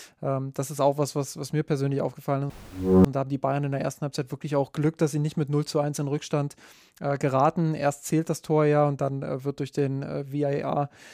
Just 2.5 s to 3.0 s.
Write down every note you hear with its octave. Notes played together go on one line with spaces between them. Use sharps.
F#2